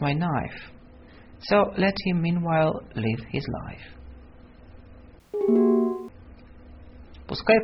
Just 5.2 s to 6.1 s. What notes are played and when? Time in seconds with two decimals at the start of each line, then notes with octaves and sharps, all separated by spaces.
5.34 G#4
5.41 G4
5.48 A#3
5.55 F#4